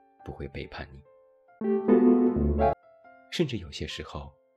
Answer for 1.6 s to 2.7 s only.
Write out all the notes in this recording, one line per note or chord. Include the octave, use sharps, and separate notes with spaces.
A3 G4
G#3 B3 F4 F#4 A4
D2 A3
A4 C#5 E5 F5 G5 G#5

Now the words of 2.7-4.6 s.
甚至有些时候，